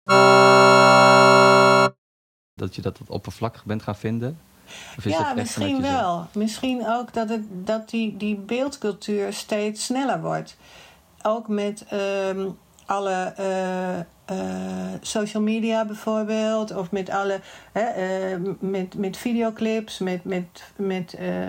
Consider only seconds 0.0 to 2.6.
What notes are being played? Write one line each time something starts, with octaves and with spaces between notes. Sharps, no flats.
C3 G3 C#6 E6 F6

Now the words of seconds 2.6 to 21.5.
Dat je dat wat oppervlakkig bent gaan vinden? ja, misschien wel. Misschien ook dat, het, dat die, die beeldcultuur steeds sneller wordt. Ook met um, alle uh, uh, social media bijvoorbeeld, of met alle uh, met, met videoclips, met, met, met